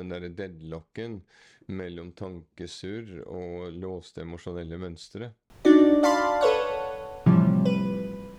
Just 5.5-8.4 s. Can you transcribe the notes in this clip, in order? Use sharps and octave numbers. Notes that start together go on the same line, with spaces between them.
D4 D#4 F#4 D5
D5 F5 A5 B5 C6
A4 B4 C#5 F#5
A2 C3 E3 F3 G3
B4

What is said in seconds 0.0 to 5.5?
den derre deadlocken mellom tankesurr og låste emosjonelle mønstre